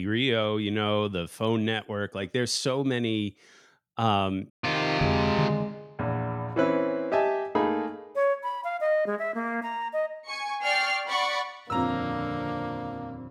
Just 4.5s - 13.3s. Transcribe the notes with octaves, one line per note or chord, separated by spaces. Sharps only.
C3 D#3 F4
F2 D3 G#3
D3 D#3
A#1 E2
E3 C4 C#4 E4 B4
G4 D#5 E5 G#5 A5
A3 A#3 D#4 G#4 B5
C#5
B5
F5
D#5
G#3
E5
A#3
A#5
D#5
G#5 C#6 C#7
D5 G5 C#6 F6 C7
D5 F#5 B5 C#6
D#1 F2 D3 A#3 A#5 E6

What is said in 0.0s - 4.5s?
Rio, you know, the phone network. Like there's so many um,